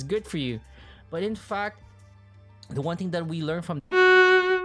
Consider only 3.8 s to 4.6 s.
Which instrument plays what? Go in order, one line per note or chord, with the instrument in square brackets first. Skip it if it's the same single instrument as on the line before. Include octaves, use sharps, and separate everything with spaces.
[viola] F#4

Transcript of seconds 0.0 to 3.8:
good for you. But in fact, the one thing that we learned from